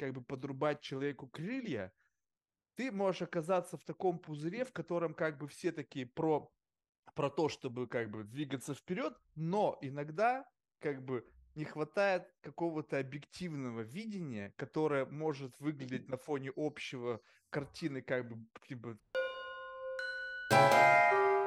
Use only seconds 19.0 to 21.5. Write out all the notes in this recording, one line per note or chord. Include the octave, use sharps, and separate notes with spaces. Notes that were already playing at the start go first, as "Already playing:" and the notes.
C5
F#6
C#3 E5 G5 G#5 B5 G6
D#5 F5
G4